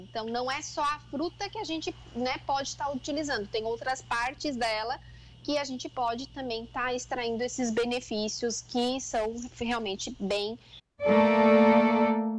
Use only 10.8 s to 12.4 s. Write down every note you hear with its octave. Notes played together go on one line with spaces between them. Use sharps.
A3 A#3 A4 D5